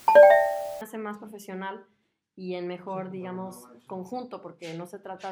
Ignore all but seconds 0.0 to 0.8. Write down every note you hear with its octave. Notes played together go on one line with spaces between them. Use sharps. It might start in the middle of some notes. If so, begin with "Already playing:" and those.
A5
D5
G5
E5